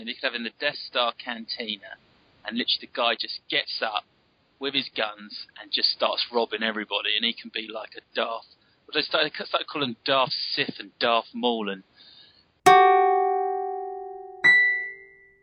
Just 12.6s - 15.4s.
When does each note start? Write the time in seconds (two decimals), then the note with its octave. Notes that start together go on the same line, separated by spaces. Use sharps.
12.66 F#4 G4
14.44 B6 C7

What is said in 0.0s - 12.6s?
know they could have in the Death Star cantina, and literally the guy just gets up with his guns and just starts robbing everybody, and he can be like a Darth. But they start, they start calling him Darth Sith and Darth Maul and